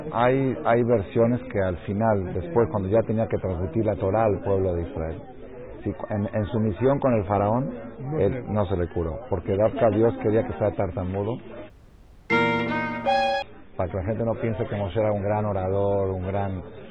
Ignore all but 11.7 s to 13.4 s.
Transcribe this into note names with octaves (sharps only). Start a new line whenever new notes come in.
E2 A#2 A#4 C7
D#4
C#5 G5 G#5